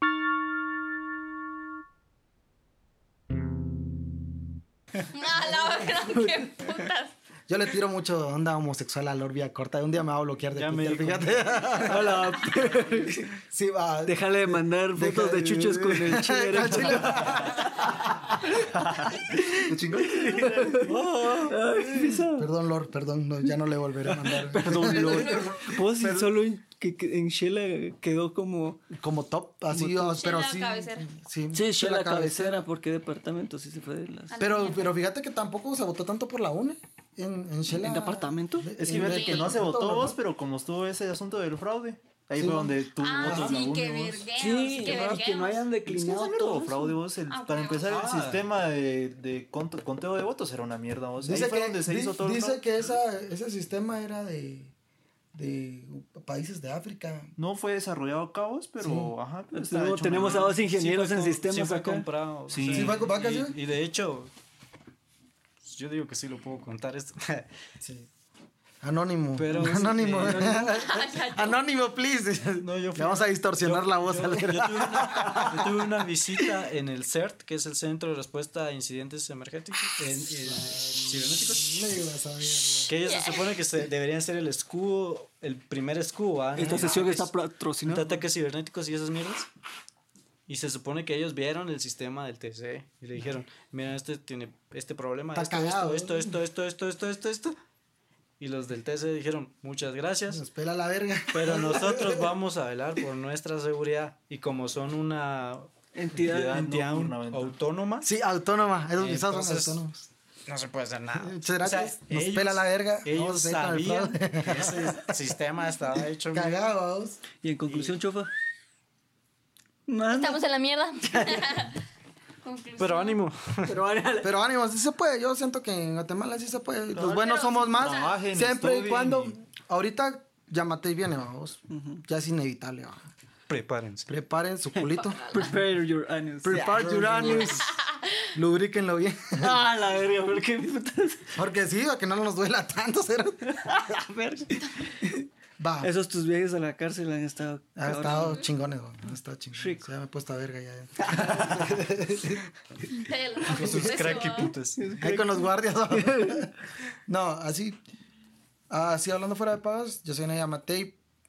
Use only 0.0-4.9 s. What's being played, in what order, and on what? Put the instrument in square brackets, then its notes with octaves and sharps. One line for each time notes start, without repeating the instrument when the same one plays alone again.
[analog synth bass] D#4 [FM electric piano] C#6 F6 A6
[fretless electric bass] E2 C3